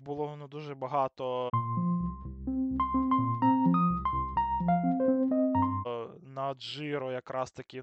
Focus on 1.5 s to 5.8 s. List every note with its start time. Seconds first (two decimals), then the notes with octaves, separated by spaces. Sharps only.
1.53 A#2 C6
1.77 F3
2.00 C2
2.24 C2
2.47 C4
2.72 C2
2.80 C6
2.95 C4
3.11 C6
3.19 A#2
3.42 C4 A#5
3.66 F3
3.74 D#6
3.90 C2
4.05 C6
4.13 C2
4.36 C2 A#5
4.60 F3
4.68 F5
4.83 C4
5.00 C5
5.08 C4
5.31 C4 D#5
5.55 G2 A#5
5.62 C6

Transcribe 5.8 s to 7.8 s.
на Джиро, якраз таки,